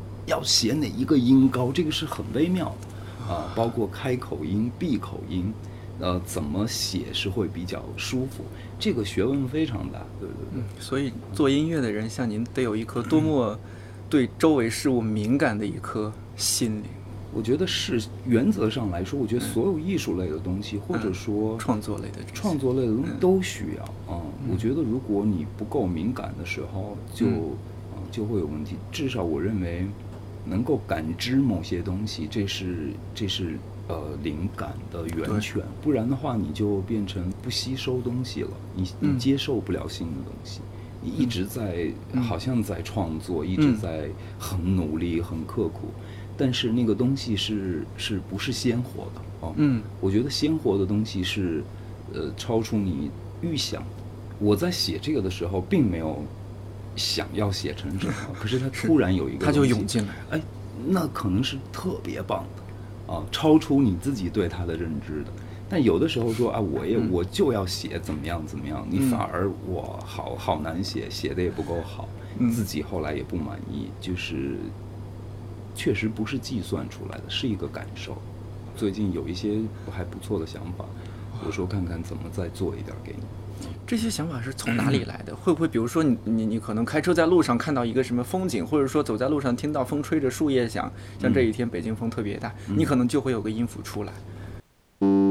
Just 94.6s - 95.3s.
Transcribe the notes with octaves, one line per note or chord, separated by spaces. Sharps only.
G2